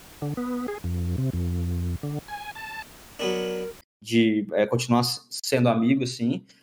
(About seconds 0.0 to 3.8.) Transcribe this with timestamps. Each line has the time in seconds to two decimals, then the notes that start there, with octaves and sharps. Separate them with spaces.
0.22 D3
0.37 B3
0.68 G#4
0.84 F2
1.18 C3
1.33 F2
2.03 D3
2.28 G#5
2.55 A5
3.19 F#3 B3 D4 A#4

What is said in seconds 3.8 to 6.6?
de é, continuar sendo amigo, assim.